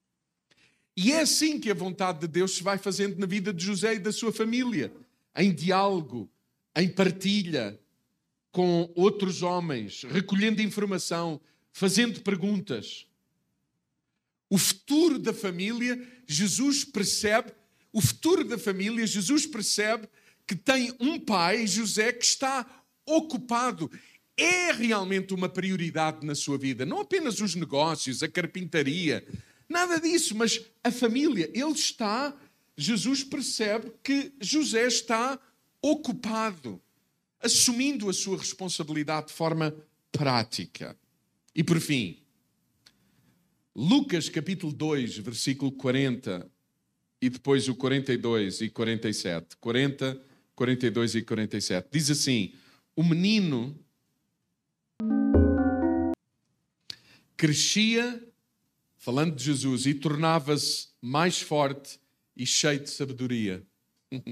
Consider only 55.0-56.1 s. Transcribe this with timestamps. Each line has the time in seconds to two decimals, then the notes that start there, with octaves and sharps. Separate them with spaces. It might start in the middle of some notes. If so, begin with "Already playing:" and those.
Already playing: A3
55.10 C#4
55.34 E2 C5
55.58 C4
55.82 E4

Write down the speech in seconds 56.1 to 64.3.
crescia falando de Jesus, e tornava-se mais forte e cheio de sabedoria.